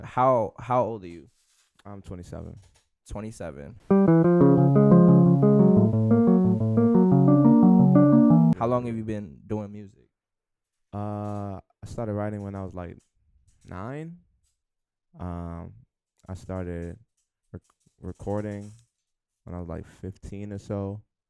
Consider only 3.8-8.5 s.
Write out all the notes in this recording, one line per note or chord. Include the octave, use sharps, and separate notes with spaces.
G3
E3
F3
C#3
C#3
G#3
F3
C#3
C#3
G#3
F#3
A2
A2
A#3
F#3
A2
A2
A#3
F#3
C#3
D4
A#3
F#3
C#3
D4
A#3
E3